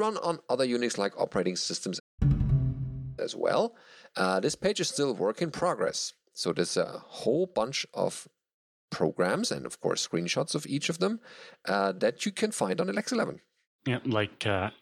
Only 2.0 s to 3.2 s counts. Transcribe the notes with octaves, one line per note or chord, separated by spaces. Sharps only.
D3
A#2
B2
C3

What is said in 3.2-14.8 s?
as well. Uh, this page is still work in progress. So there's a whole bunch of programs and, of course, screenshots of each of them uh, that you can find on LX11. Yeah, like uh,